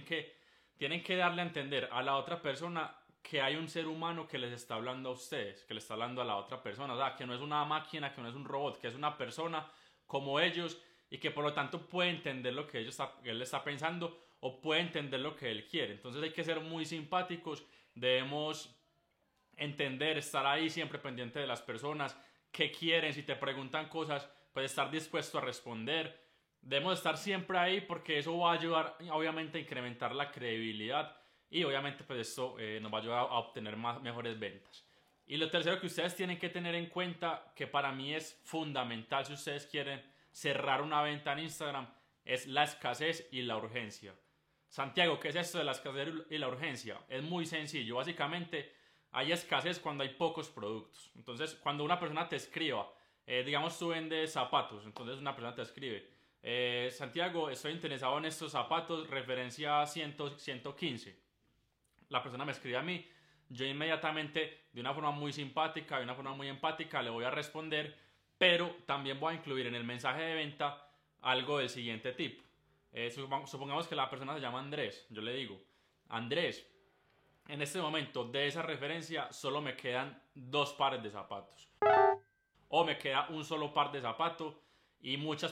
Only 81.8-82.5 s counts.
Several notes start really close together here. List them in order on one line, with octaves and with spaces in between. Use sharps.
G#4 E5 F#5 A5 G4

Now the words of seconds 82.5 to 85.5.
o me queda un solo par de zapatos y muchas